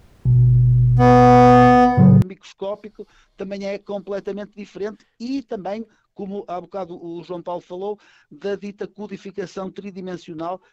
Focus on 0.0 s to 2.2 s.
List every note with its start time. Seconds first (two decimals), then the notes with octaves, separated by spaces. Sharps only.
0.25 G1 B2
0.99 B3
1.97 A2 C#3 F#3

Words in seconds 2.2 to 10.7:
microscópico também é completamente diferente e também como há bocado o João Paulo falou, da dita codificação tridimensional,